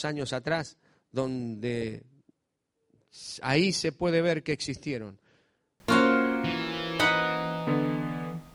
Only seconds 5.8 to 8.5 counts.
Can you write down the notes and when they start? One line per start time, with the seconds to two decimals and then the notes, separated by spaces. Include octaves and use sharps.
5.88 A#3 C#4 F4 F#4 C5 F5
6.44 E3
6.99 D#4 F#5 B5
7.67 D3 B3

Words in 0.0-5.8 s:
años atrás, donde ahí se puede ver que existieron.